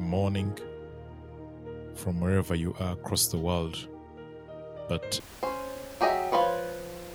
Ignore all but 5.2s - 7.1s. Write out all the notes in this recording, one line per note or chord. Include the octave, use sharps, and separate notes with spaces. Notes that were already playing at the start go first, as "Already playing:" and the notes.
C#4 C5
F#3 G4 G#4 D#5 E5
F3 C#4 F4 B4 C#5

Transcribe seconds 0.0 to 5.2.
morning, from wherever you are across the world. But